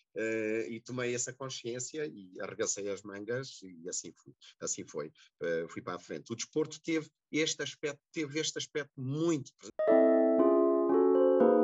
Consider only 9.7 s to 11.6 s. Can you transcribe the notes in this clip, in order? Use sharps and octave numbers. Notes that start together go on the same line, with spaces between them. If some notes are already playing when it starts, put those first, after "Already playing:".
D#5
C4 E4 A4 D5 E5
C#4 F4 G#4
C#4 F#4 A4
C5
A#3 D#4 G#4 B4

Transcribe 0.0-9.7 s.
Uh, e tomei essa consciência e arregacei as mangas e assim, fui, assim foi, uh, fui para a frente. O desporto teve este aspecto, teve este aspecto muito,